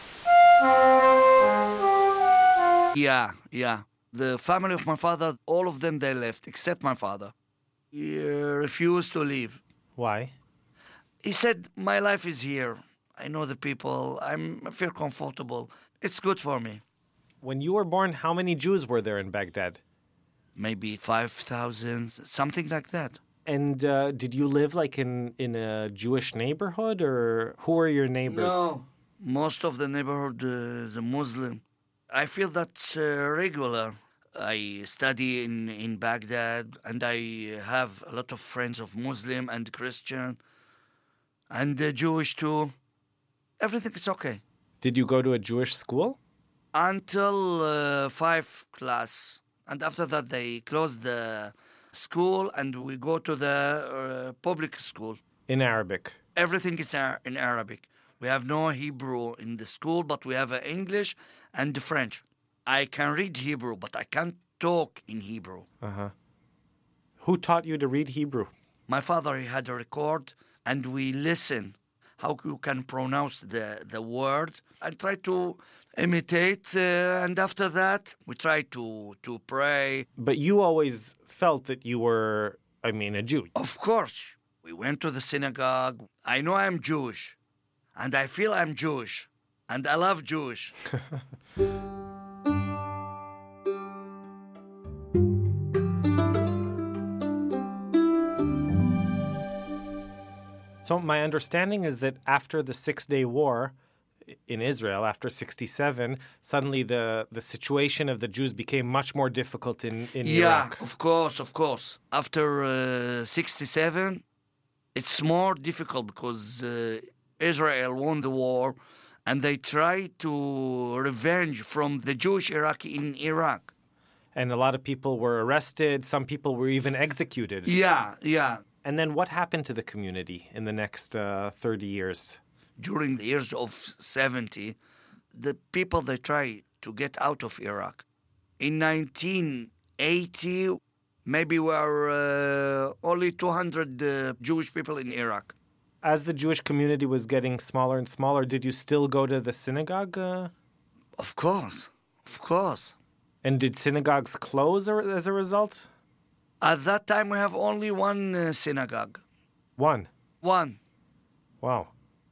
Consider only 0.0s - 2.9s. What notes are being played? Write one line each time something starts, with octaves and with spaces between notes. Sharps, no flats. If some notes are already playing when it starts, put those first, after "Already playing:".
F5
C4
C5
G#3
G4
F#5
F4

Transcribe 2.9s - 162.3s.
Yeah, yeah. The family of my father, all of them, they left, except my father. He uh, refused to leave. Why? He said, My life is here. I know the people. I'm, I feel comfortable. It's good for me. When you were born, how many Jews were there in Baghdad? Maybe 5,000, something like that. And uh, did you live like in, in a Jewish neighborhood or who were your neighbors? No. Most of the neighborhood uh, is a Muslim. I feel that's uh, regular. I study in, in Baghdad and I have a lot of friends of Muslim and Christian and uh, Jewish too. Everything is okay. Did you go to a Jewish school? Until uh, five class. And after that, they closed the school and we go to the uh, public school. In Arabic? Everything is Ar- in Arabic. We have no Hebrew in the school, but we have uh, English and French. I can read Hebrew, but I can't talk in Hebrew. Uh huh. Who taught you to read Hebrew? My father he had a record, and we listen how you can pronounce the, the word and try to imitate. Uh, and after that, we try to, to pray. But you always felt that you were, I mean, a Jew. Of course, we went to the synagogue. I know I'm Jewish, and I feel I'm Jewish, and I love Jewish. So my understanding is that after the Six Day War in Israel, after 67, suddenly the, the situation of the Jews became much more difficult in, in Yeah, Iraq. of course, of course. After uh, 67, it's more difficult because uh, Israel won the war and they tried to revenge from the Jewish Iraqi in Iraq. And a lot of people were arrested. Some people were even executed. Yeah, yeah. And then what happened to the community in the next uh, 30 years? During the years of 70, the people they tried to get out of Iraq. In 1980, maybe were uh, only 200 uh, Jewish people in Iraq. As the Jewish community was getting smaller and smaller, did you still go to the synagogue? Uh, Of course, of course. and did synagogues close as a result? At that time, we have only one uh, synagogue. One. One. Wow.